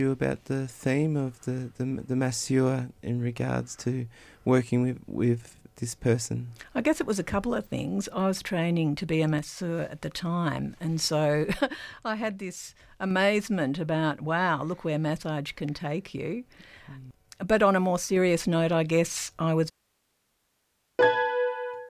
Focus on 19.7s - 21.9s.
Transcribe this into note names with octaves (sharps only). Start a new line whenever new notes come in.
B4 A5 G#6